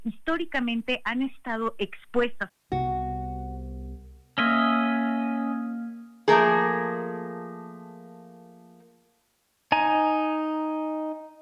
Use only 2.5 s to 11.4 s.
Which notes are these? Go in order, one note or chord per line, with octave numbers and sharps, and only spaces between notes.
C2 C3 B3 F#4
A#3 C#4 D#5 E5 F6 G#6
F3 A3 A#3 G#4
D#4 G#5 A#5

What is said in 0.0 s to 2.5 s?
históricamente han estado expuestas,